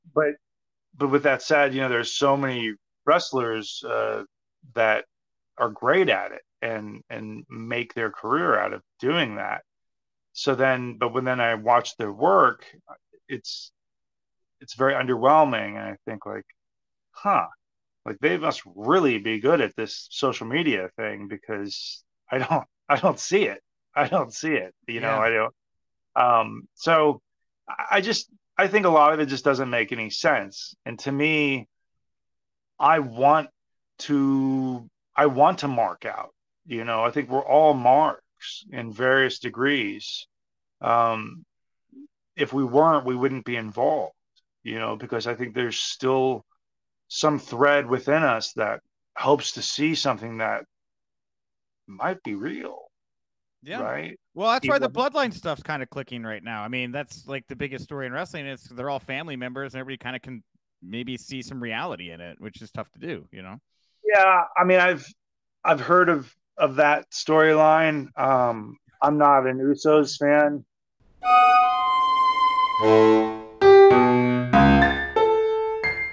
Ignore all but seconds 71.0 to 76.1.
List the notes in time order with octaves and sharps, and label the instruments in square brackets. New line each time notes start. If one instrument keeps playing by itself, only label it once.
[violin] F#5 D#6
C6
[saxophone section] A2
[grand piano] G4
B2
C#2
A6
A4
C7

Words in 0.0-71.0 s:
But but with that said, you know, there's so many wrestlers uh, that are great at it and and make their career out of doing that. So then, but when then I watch their work, it's it's very underwhelming, and I think like, huh, like they must really be good at this social media thing because I don't I don't see it. I don't see it. You know, I don't. Um, so I just I think a lot of it just doesn't make any sense. And to me, I want to I want to mark out. You know, I think we're all marks in various degrees. Um, if we weren't, we wouldn't be involved. You know, because I think there's still some thread within us that hopes to see something that might be real. Yeah. Right. Well, that's why the bloodline stuff's kind of clicking right now. I mean, that's like the biggest story in wrestling. Is they're all family members, and everybody kind of can maybe see some reality in it, which is tough to do. You know. Yeah, I mean, I've I've heard of of that storyline. Um, I'm not an Usos fan,